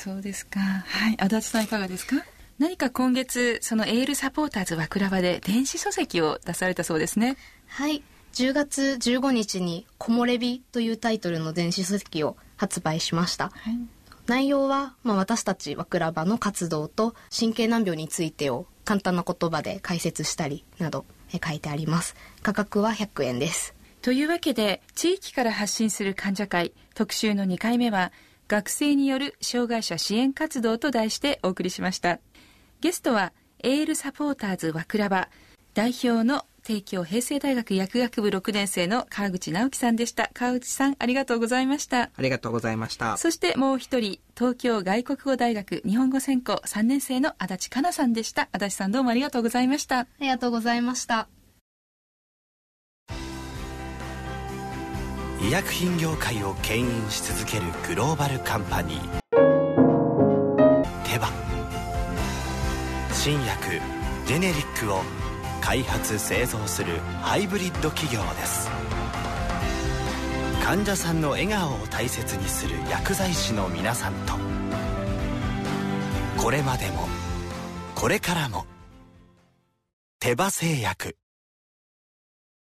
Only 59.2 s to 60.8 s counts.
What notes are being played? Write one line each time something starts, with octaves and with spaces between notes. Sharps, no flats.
A#4
F2 D#3 C#4 C#5
F1 F2 D#3 A#3 C#4
G#1 G#2 G#3 C#4
F2 C#3 D#5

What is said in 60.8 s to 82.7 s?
テバ新薬ジェネリックを開発製造するハイブリッド企業です。患者さんの笑顔を大切にする薬剤師の皆さんと。これまでもこれからも。手羽製薬。